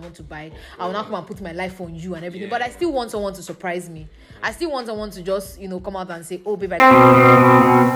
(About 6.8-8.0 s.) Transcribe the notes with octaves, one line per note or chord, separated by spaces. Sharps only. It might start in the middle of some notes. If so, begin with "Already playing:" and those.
Already playing: C4
B2
B2
B2
B2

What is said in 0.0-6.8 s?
want to buy, I will not come and put my life on you and everything. But I still want someone to surprise me. I still want someone to just, you know, come out and say, "Oh, babe, I